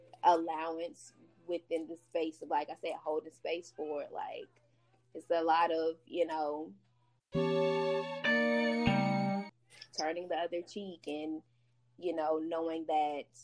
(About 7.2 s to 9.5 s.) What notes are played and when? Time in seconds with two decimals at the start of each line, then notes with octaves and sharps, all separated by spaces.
7.35 E3 B3 C#4 G4 C#5 A5
8.25 A#3 D#4 D5 C#7
8.87 C#3 G3 A3 B3